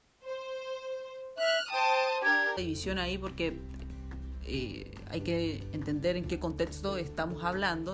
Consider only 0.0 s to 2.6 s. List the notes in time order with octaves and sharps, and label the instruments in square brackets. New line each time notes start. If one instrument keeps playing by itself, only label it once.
[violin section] C5
[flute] E5 [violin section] F6 F#6
[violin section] C5 A5 D#6 [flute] G5
[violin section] D4 G4 A#4 [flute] G#6